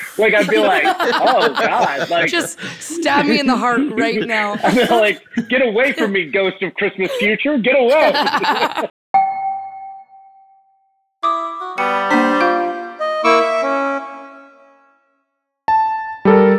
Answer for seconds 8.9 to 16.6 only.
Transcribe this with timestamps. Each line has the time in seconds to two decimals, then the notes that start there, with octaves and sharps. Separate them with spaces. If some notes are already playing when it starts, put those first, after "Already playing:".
9.14 G5
11.23 E4 D6 D#6
11.61 F#4
11.78 G3 B3 G5 C#7
12.11 A#3 D4 C5 B6
12.41 F4 F5 G6
13.00 D#5
13.24 A#3 E4 C#6 D6 E6
13.40 E5
13.62 C#4
15.68 A5
16.25 G3 A4 A#4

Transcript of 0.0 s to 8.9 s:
Like I'd be like, oh god, like Just stab me in the heart right now. I'd be like, get away from me, ghost of Christmas future, get away.